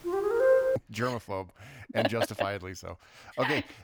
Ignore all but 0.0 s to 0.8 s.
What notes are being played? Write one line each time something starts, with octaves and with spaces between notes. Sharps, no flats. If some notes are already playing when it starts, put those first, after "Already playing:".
F4
G4
G#4
A#4
C5